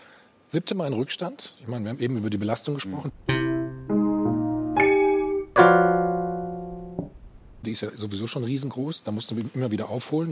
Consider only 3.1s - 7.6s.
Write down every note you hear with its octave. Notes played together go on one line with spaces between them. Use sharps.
C3 E4
G#3 D#4
A#2
G4 G#5 C#7
F3 F4 F#4 B4 C#5 D5